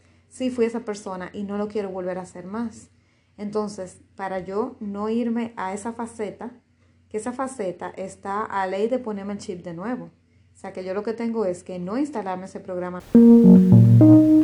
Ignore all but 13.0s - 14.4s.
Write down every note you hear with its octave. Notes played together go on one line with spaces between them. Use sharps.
A#3
F#3
A#2
D#4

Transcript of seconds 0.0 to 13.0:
sí fui esa persona y no lo quiero volver a hacer más. Entonces, para yo no irme a esa faceta, que esa faceta está a ley de ponerme el chip de nuevo. O sea, que yo lo que tengo es que no instalarme ese programa